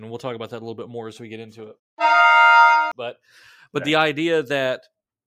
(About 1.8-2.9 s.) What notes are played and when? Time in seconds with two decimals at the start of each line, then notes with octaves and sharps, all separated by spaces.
2.01 D#4 F5 A#5